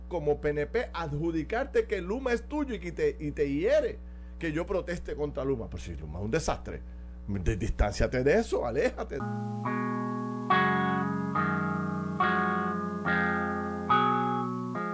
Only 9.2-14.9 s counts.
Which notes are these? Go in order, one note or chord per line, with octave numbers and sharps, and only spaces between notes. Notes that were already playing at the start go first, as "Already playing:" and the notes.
Already playing: A#2 G#3
B2 G#3
F#2 C#3 G#3 F#4
F#2 D#3 G#3
F#2 F3 G#3 F#4
F2 F3 G#3
B2 F#3 G#4
F3 G#3